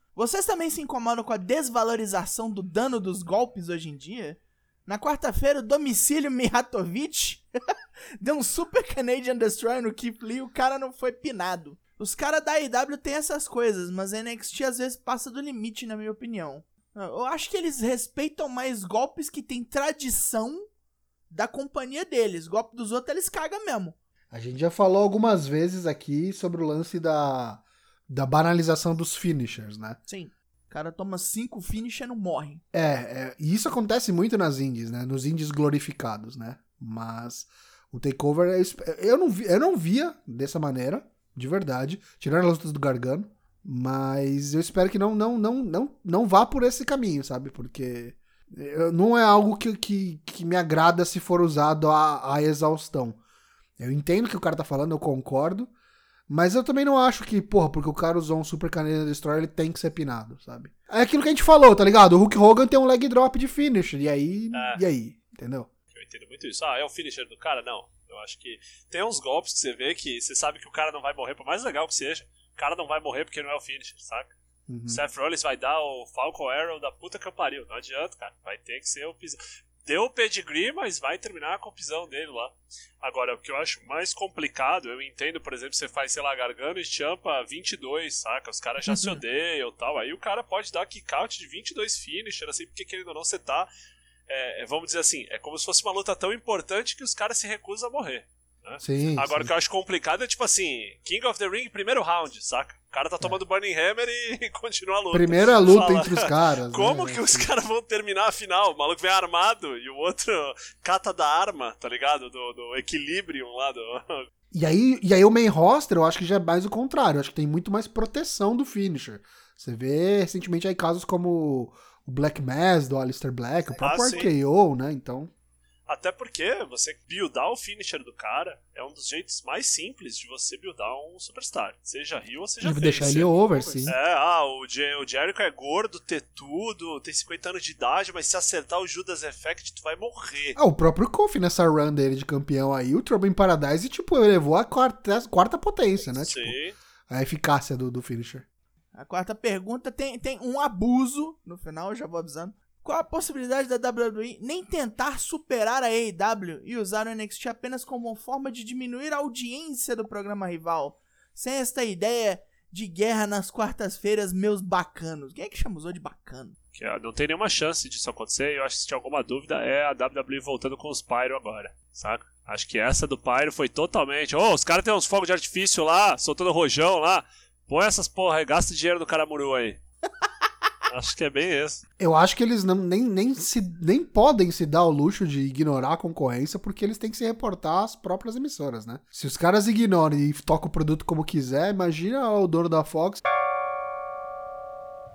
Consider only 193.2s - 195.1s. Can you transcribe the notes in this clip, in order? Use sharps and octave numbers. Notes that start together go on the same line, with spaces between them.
C#5 D5 F5 F#5 C#6 D6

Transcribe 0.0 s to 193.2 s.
Vocês também se incomodam com a desvalorização do dano dos golpes hoje em dia? Na quarta-feira, o domicílio Mihatovic deu um Super Canadian Destroyer no Keith Lee e o cara não foi pinado. Os caras da AEW tem essas coisas, mas a NXT às vezes passa do limite, na minha opinião. Eu acho que eles respeitam mais golpes que tem tradição da companhia deles. Golpe dos outros eles cagam mesmo. A gente já falou algumas vezes aqui sobre o lance da, da banalização dos finishers, né? Sim. O cara toma cinco finish e não morre. É, é, e isso acontece muito nas indies, né? Nos indies glorificados, né? Mas o takeover eu, esp- eu não vi, eu não via dessa maneira, de verdade, tirando as lutas do Gargano, mas eu espero que não não não não, não vá por esse caminho, sabe? Porque não é algo que, que, que me agrada se for usado à, à exaustão. Eu entendo o que o cara tá falando, eu concordo, mas eu também não acho que, porra, porque o cara usou um Super Canadian Destroyer, ele tem que ser pinado, sabe? É aquilo que a gente falou, tá ligado? O Hulk Hogan tem um leg drop de finisher, e aí, É. e aí, entendeu? Eu entendo muito isso. Ah, é o finisher do cara? Não. Eu acho que tem uns golpes que você vê que você sabe que o cara não vai morrer, por mais legal que seja. O cara não vai morrer porque não é o finisher, saca? Uhum. Seth Rollins vai dar o Falcon Arrow da puta que eu pariu. Não adianta, cara. Vai ter que ser o pisão. Deu o pedigree, mas vai terminar com o pisão dele lá. Agora, o que eu acho mais complicado, eu entendo, por exemplo, você faz, sei lá, Gargano e Champa 22, saca? Os caras já se odeiam e tal. Aí o cara pode dar kick-out de 22 finisher, assim, porque querendo ou não, você tá. é, é, vamos dizer assim, é como se fosse uma luta tão importante que os caras se recusam a morrer. Sim. Agora, o sim. que eu acho complicado é tipo assim: King of the Ring, primeiro round, saca? O cara tá tomando Burning Hammer e continua a luta. Primeira luta Fala, entre os caras. Como né? que os caras vão terminar a final? O maluco vem armado e o outro cata da arma, tá ligado? Do, do equilíbrio lá do. E aí, e aí o main roster, eu acho que já é mais o contrário. Eu acho que tem muito mais proteção do finisher. Você vê recentemente aí casos como o Black Mass do Alistair Black, o próprio Ah. RKO, né? Então. Até porque você buildar o finisher do cara é um dos jeitos mais simples de você buildar um superstar. Seja heel ou seja Deve deixar ele over, sim. É, ah, o, Je- o Jericho é gordo, tetudo, tem 50 anos de idade, mas se acertar o Judas Effect, tu vai morrer. Ah, o próprio Kofi nessa run dele de campeão aí, o Trouble in Paradise, tipo, elevou a quarta, quarta potência, né? Tipo, Sim. a eficácia do, do finisher. A quarta pergunta tem, tem um abuso no final, eu já vou avisando. Qual a possibilidade da WWE nem tentar superar a AEW e usar o NXT apenas como uma forma de diminuir a audiência do programa rival? Sem esta ideia de guerra nas quartas-feiras, meus bacanos. Quem é que chamou de bacano? Não tem nenhuma chance disso acontecer. Eu acho que se tiver alguma dúvida é a WWE voltando com os Pyro agora, saca? Acho que essa do Pyro foi totalmente. Ô, os caras têm uns fogos de artifício lá, soltando rojão lá. Põe essas porra aí, gasta dinheiro do Caramuru aí. Acho que é bem isso. Eu acho que eles não, nem, nem, se, nem podem se dar o luxo de ignorar a concorrência, porque eles têm que se reportar às próprias emissoras, né? Se os caras ignoram e tocam o produto como quiser, imagina o dono da Fox